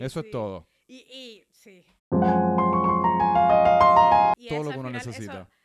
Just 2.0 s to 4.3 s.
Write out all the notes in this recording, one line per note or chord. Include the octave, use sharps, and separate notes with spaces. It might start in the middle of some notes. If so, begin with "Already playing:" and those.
F#2 F3 G#3 C4
F#5
G#5
C6
C#6
C#6
C6
A#5
G#5
F5
D#5
F5
C6
A#5
G#5